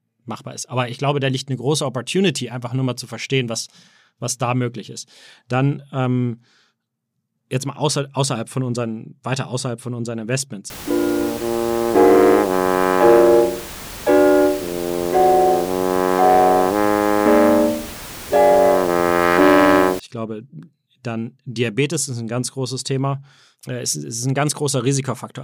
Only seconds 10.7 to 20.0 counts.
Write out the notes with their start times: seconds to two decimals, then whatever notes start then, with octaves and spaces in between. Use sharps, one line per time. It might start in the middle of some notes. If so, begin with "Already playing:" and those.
10.87 A#2 D4 F4 B4
11.40 A#2
11.94 G#2 D4 F#4 A#4 F5 G#5
12.47 F#2
13.00 F4 A#4 D5 G#5
14.07 D4 F#4 B4 D5 G#5
14.59 F2
15.13 F#4 D5 F#5
15.66 F#2
16.19 G#4 D#5 F#5
16.72 G#2
17.26 A#3 D#4 G#4 D5
18.31 F#2 G#4 D5 F5 G#5
18.85 F2
19.38 F#2 D4 F#4 D5